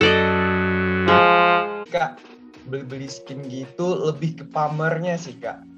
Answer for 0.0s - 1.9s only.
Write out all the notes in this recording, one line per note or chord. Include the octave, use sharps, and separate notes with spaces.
F#2 A4 D5 D#5
F3 G#3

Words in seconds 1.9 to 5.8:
kak beli-beli skin gitu lebih ke pamernya sih kak.